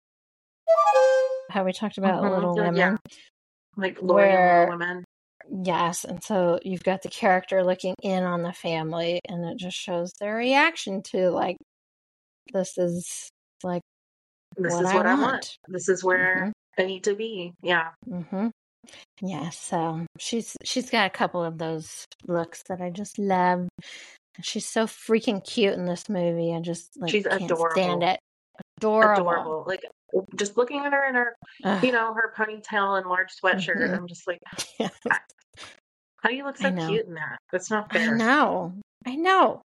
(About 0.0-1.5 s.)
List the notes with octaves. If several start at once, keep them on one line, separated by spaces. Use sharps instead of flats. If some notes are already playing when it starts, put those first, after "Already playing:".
E5
D6
G#5
C5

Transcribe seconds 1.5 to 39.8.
how we talked about mm-hmm. little women yeah. like Where- Women. Yes, and so you've got the character looking in on the family, and it just shows their reaction to like, this is like This what is I what I want. want. This is where I need to be. Yeah. Mm-hmm. Yeah, so she's she's got a couple of those looks that I just love. She's so freaking cute in this movie. I just like She's can't adorable. stand it. Adorable. Adorable. Like just looking at her in her, Ugh. you know, her ponytail and large sweatshirt. Mhm. I'm just like, how do you look so cute in that? That's not fair. I know. I know.